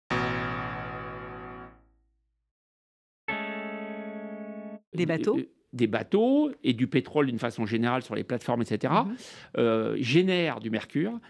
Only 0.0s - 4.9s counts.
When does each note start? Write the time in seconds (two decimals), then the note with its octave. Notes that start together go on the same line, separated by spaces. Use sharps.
0.10 A1 B2
3.28 G#3 A3 C#4 A4